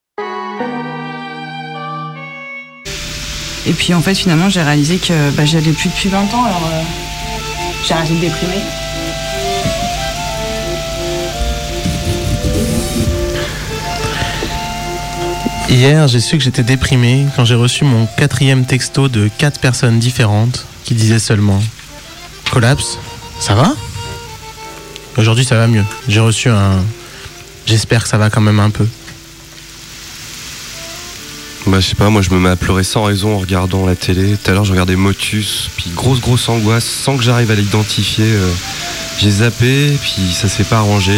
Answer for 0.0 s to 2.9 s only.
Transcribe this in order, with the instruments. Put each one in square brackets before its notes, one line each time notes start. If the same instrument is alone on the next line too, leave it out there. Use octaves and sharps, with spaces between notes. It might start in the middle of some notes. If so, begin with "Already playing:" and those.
[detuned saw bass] G#3 [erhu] F#4 [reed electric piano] G#4 [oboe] B5
[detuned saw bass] D#3 [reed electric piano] B3 A#5 [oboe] G4 [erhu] G5
[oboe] D5
C#5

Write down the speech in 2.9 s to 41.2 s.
Et puis en fait finalement j'ai réalisé que bah, j'y allais plus depuis 20 ans alors euh, j'ai arrêté de déprimer. Hier, j'ai su que j'étais déprimé quand j'ai reçu mon quatrième texto de quatre personnes différentes qui disaient seulement Collapse, ça va? Aujourd'hui, ça va mieux. J'ai reçu un. J'espère que ça va quand même un peu. Bah je sais pas, moi je me mets à pleurer sans raison en regardant la télé. Tout à l'heure je regardais Motus, puis grosse grosse angoisse sans que j'arrive à l'identifier. euh, j'ai zappé, puis ça s'est pas arrangé.